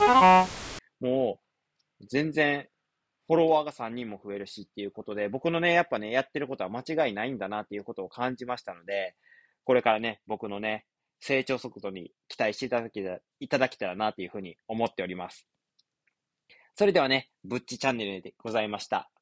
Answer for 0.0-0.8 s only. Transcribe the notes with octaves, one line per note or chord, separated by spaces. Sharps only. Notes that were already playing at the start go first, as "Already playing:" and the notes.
G#4
B3
C4
F#3